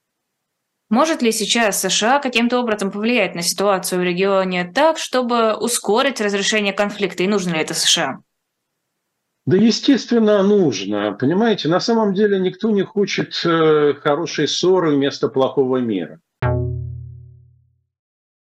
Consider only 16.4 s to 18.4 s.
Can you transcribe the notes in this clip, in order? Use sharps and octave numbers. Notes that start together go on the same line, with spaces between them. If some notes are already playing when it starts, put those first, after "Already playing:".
F2 B2